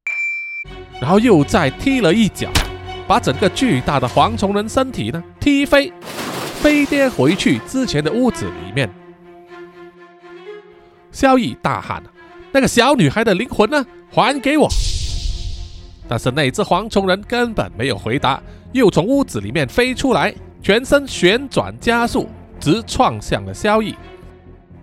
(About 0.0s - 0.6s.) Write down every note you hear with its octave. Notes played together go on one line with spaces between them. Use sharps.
D7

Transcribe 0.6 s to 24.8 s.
然后又再踢了一脚，把整个巨大的蝗虫人身体呢踢飞，飞跌回去之前的屋子里面。萧逸大喊：“那个小女孩的灵魂呢？还给我！”但是那只蝗虫人根本没有回答，又从屋子里面飞出来，全身旋转加速，直撞向了萧逸。